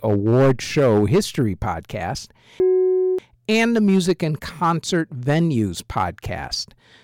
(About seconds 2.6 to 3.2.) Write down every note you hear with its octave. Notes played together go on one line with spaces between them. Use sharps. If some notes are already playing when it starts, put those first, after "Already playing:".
Already playing: F#4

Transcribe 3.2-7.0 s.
and the Music and Concert Venues podcast.